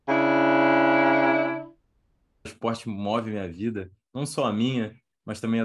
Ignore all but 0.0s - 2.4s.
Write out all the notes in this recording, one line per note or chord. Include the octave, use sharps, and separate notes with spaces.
C#3 D4 E4